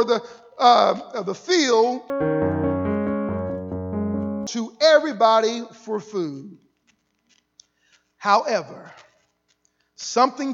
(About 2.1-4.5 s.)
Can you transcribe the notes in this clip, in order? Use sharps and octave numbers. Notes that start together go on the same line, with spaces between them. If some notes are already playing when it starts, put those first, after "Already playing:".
Already playing: C#4
D#3
F#2
C#4
G#3
C#4
F#2
F#2
F#2
G#3
C#4